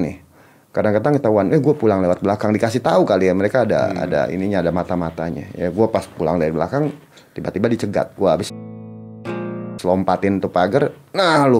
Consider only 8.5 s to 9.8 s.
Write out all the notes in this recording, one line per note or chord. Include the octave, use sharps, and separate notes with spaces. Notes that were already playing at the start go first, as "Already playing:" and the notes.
Already playing: A2 E3 B3
A#2 F3 G#3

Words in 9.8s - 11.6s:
lompatin tuh pagar nah lu